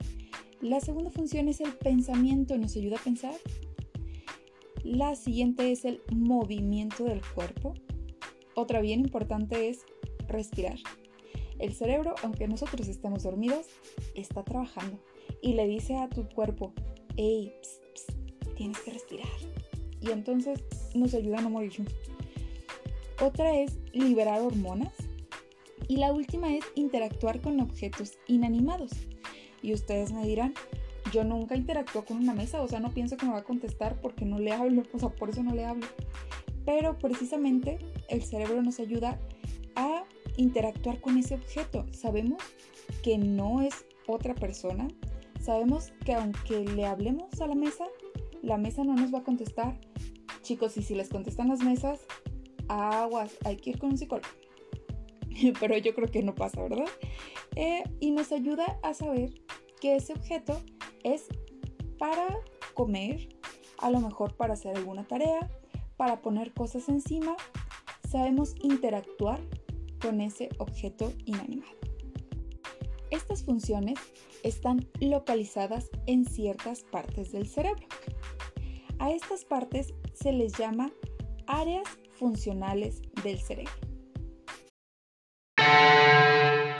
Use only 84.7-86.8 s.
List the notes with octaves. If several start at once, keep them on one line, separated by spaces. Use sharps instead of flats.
A4 F#5